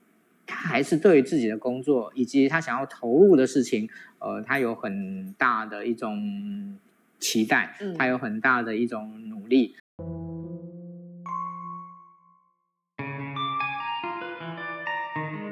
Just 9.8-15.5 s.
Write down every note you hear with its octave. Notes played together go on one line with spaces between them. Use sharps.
F2 E3
F3
C6 C#6
C#3
C#3
D6
G#5
A#5
F4
B4
E3
D5
A#5
D#3
G#3